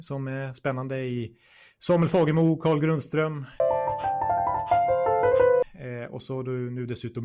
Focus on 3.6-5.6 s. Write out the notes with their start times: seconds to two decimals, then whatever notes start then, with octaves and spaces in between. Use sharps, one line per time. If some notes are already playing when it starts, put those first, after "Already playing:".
Already playing: C5 D5 E5
3.70 A5
3.87 A5
4.04 G5
4.21 A5
4.29 F5
4.37 G5
4.47 B5
4.54 A5
4.71 F5
4.88 C5
5.06 A4
5.23 B4
5.31 C5
5.40 B4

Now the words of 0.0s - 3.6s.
som är spännande i Samuel Fagemo, Carl Grundström